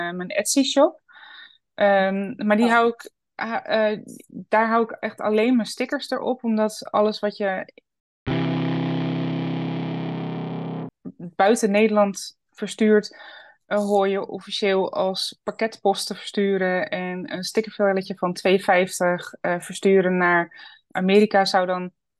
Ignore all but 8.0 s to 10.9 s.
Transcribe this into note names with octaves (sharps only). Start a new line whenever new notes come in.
C3 E3